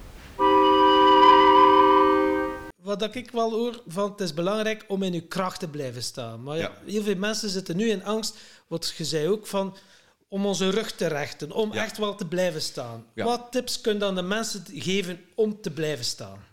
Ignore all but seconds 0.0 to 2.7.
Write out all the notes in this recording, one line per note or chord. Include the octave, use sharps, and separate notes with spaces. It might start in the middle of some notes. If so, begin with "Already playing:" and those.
C4 D#4 G4 B5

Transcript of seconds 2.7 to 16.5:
wat ik wel hoor, van het is belangrijk om in je kracht te blijven staan. Maar ja, heel veel mensen zitten nu in angst, wat je zei ook, van om onze rug te rechten, om Ja. echt wel te blijven staan. Ja. Wat tips kun je dan de mensen geven om te blijven staan?